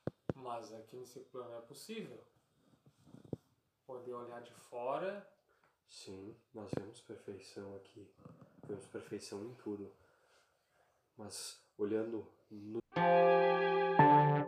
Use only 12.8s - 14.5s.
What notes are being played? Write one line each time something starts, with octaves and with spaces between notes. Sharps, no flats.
F3 G4 G#5
D3 A5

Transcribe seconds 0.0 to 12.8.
Mas aqui nesse plano é possível. Poder olhar de fora. Sim, nós vemos perfeição aqui, vemos perfeição em tudo. Mas olhando no